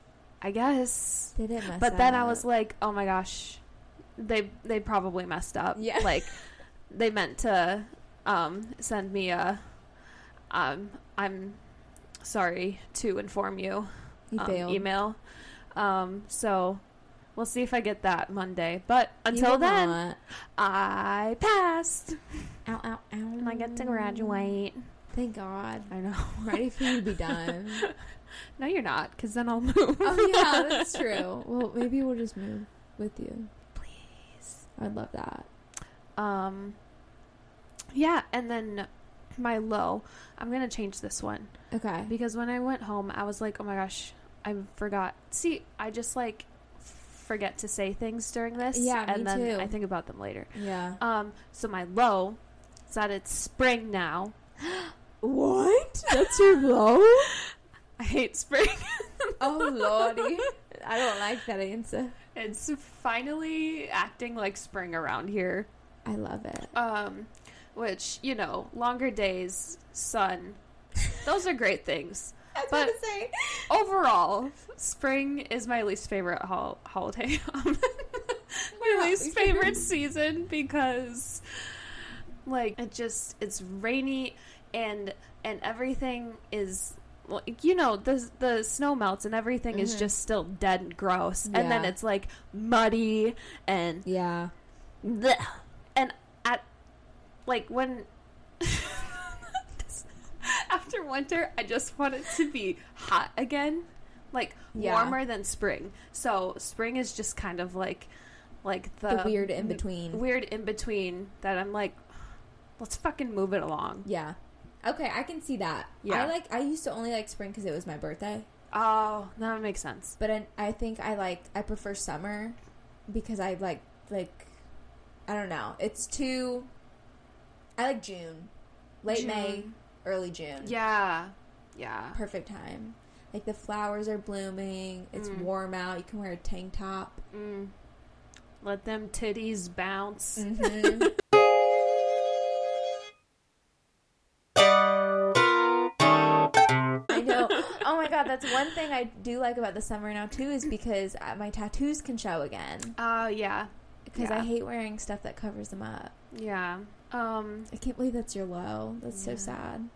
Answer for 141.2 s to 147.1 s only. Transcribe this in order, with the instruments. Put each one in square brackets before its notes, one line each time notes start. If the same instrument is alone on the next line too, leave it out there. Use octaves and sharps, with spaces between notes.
[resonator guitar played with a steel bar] G#4 [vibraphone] C5 D5 F5
[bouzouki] G3 D5 D#5 F#5
B3 F4 A#4
D#3 G3 A3 C#4
A4 G5
C3